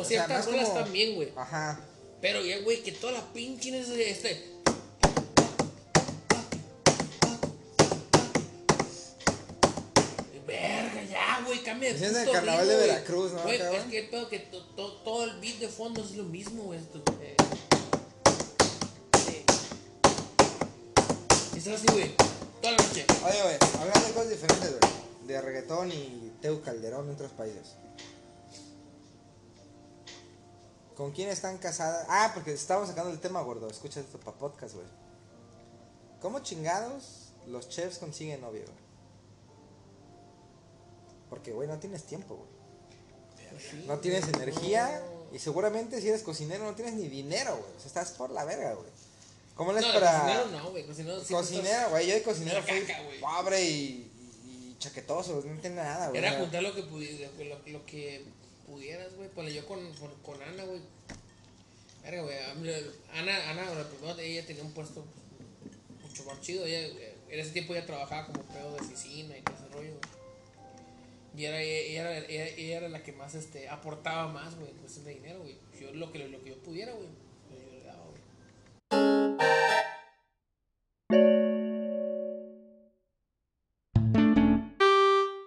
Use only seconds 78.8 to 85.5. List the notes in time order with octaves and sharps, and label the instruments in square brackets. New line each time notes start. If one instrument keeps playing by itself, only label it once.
[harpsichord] G#3 C#4 A4
[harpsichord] D#3 C4 [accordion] G5 A5 A#5
[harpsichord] D#4 A4 E5
[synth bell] A3 F#4 C#5 D5
[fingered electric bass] A2
A3 D4
E1 A3 C#4 D4
[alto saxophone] G4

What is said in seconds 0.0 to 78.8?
O O sea, ciertas rolas como- bien, güey. Ajá. Pero ya, güey, que toda la pinche ese, este. Verga, Ese es el puto carnaval ritmo, de. Veracruz, ¿no, Güey, es que el pedo que to- to- todo el beat de fondo es lo mismo, güey. Esto, eh. Sí. Y estás así, güey, toda la noche. Oye, güey, hablando de cosas diferentes, güey. De reggaetón y Teo Calderón en otros países. ¿Con quién están casadas? Ah, porque estábamos sacando el tema, gordo. Escucha esto para podcast, güey. ¿Cómo chingados los chefs consiguen novia, güey? Porque, güey, no tienes tiempo, güey. No tienes energía y seguramente si eres cocinero no tienes ni dinero, güey. O sea, estás por la verga, güey. ¿Cómo le es No, para...? cocinero no, güey, cocinero sí Cocinero, güey, yo de cocinero fui caca, güey. pobre y, y, y chaquetoso, no entiendo nada, güey. Era juntar lo que, pudi- lo, lo que pudieras, güey. Ponle yo con, con, con Ana, güey. Verga, güey. Ana, Ana, la primera, ella tenía un puesto mucho más chido. Ella, eh, en ese tiempo ella trabajaba como pedo de oficina y todo ese rollo, güey. Y era, ella, era, ella, ella era la que más este, aportaba más, güey, en cuestión de dinero, güey. Yo lo que, lo que yo pudiera, güey. Yo, le daba, güey.